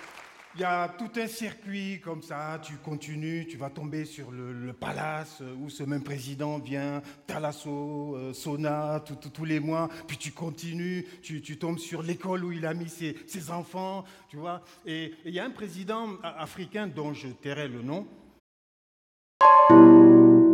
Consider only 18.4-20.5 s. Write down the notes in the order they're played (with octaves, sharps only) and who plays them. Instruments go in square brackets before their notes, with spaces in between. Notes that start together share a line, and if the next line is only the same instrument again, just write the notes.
[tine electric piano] C#5 [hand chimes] D5 A5 C6
[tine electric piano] B2 G3 [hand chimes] E4